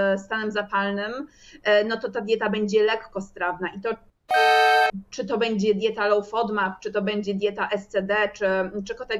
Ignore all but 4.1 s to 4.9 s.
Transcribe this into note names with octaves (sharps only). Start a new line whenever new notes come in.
A4 D#5 F#5 G6